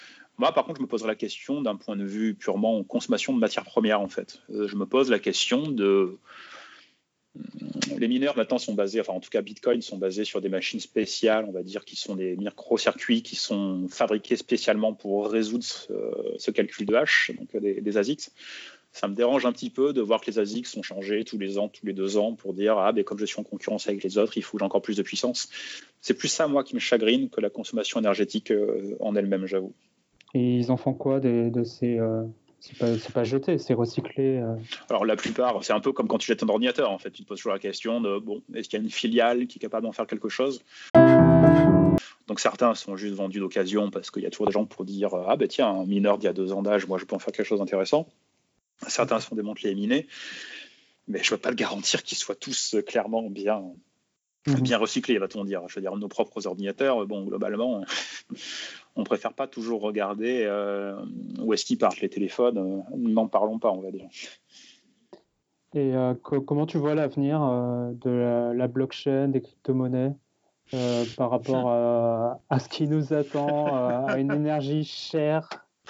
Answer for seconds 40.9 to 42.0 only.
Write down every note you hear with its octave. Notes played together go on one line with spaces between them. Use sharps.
C3 E4
E2
D3 E4
F#2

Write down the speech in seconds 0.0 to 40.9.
Moi, par contre, je me poserai la question d'un point de vue purement consommation de matières premières, en fait. Euh, je me pose la question de. Les mineurs maintenant sont basés, enfin en tout cas Bitcoin sont basés sur des machines spéciales, on va dire, qui sont des micro-circuits qui sont fabriqués spécialement pour résoudre ce, calcul de hash, donc des, des ASICs ça me dérange un petit peu de voir que les ASIC sont changés tous les ans, tous les deux ans, pour dire ah ben comme je suis en concurrence avec les autres, il faut que j'ai encore plus de puissance. C'est plus ça moi qui me chagrine que la consommation énergétique euh, en elle-même, j'avoue. Et ils en font quoi de, de ces euh, c'est pas, pas, jeté, c'est recyclé. Euh Alors la plupart, c'est un peu comme quand tu jettes un ordinateur. En fait, tu te poses toujours la question de bon, est-ce qu'il y a une filiale qui est capable d'en faire quelque chose?